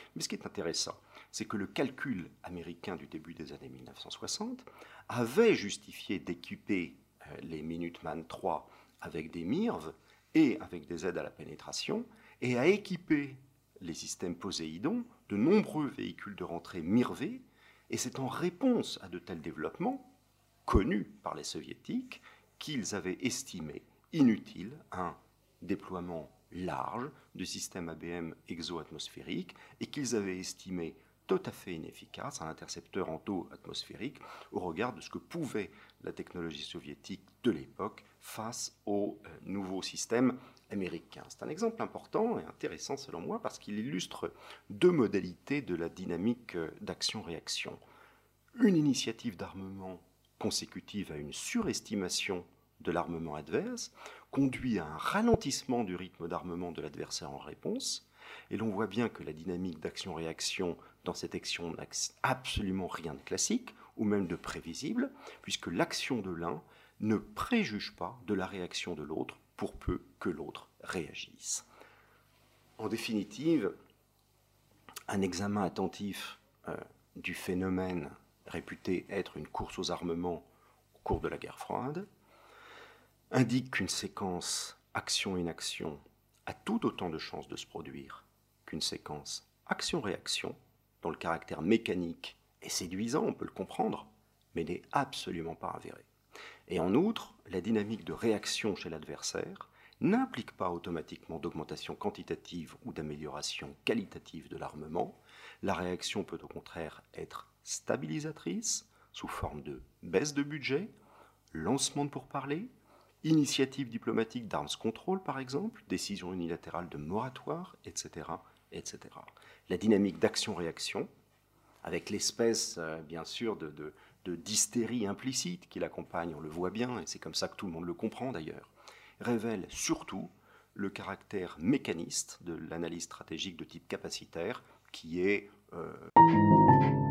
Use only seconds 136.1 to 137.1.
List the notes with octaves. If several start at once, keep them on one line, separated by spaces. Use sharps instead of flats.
E3 A#5
G#2
G#1
C#3 A5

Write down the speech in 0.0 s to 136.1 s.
Mais ce qui est intéressant, c'est que le calcul américain du début des années 1960 avait justifié d'équiper euh, les Minuteman 3 avec des MIRV et avec des aides à la pénétration, et a équipé les systèmes Poséidon de nombreux véhicules de rentrée MIRV, et c'est en réponse à de tels développements, connus par les soviétiques, qu'ils avaient estimé inutile un déploiement large de systèmes ABM exo-atmosphériques et qu'ils avaient estimé tout à fait inefficace, un intercepteur en taux atmosphérique, au regard de ce que pouvait la technologie soviétique de l'époque face aux euh, nouveaux systèmes américains. C'est un exemple important et intéressant selon moi parce qu'il illustre deux modalités de la dynamique euh, d'action-réaction. Une initiative d'armement consécutive à une surestimation de l'armement adverse conduit à un ralentissement du rythme d'armement de l'adversaire en réponse, et l'on voit bien que la dynamique d'action-réaction dans cette action n'a absolument rien de classique, ou même de prévisible, puisque l'action de l'un ne préjuge pas de la réaction de l'autre, pour peu que l'autre réagisse. En définitive, un examen attentif euh, du phénomène réputé être une course aux armements au cours de la guerre froide indique qu'une séquence action-inaction a tout autant de chances de se produire qu'une séquence action-réaction, dont le caractère mécanique est séduisant, on peut le comprendre, mais n'est absolument pas avéré. Et en outre, la dynamique de réaction chez l'adversaire n'implique pas automatiquement d'augmentation quantitative ou d'amélioration qualitative de l'armement. La réaction peut au contraire être stabilisatrice, sous forme de baisse de budget, lancement de pourparlers, initiative diplomatique d'arms control par exemple, décision unilatérale de moratoire, etc. etc. La dynamique d'action-réaction, avec l'espèce, euh, bien sûr, de, d'hystérie implicite qui l'accompagne, on le voit bien, et c'est comme ça que tout le monde le comprend d'ailleurs, révèle surtout le caractère mécaniste de l'analyse stratégique de type capacitaire, qui est euh,